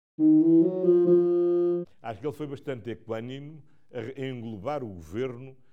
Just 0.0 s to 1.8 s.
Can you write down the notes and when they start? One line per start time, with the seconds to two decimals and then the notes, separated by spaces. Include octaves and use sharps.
0.18 D#3
0.40 E3
0.62 F#3
0.84 F3
1.07 F3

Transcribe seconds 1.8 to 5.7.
Acho que ele foi bastante equânime a englobar o governo